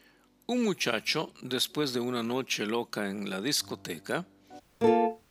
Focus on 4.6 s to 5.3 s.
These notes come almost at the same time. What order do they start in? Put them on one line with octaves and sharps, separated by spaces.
A#3 A4 F4